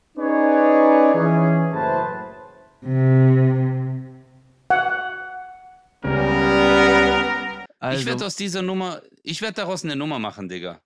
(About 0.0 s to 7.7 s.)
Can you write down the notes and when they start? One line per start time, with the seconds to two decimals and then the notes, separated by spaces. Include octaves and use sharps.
0.17 C#4 D#4 G#4 B4 C#5 D5
1.15 E3 C#4 G#4
1.73 F#1 A2 B4 C5 A5
2.85 C3
4.70 F#5
6.05 C#2 C#3 G3 B3 C#4 A#4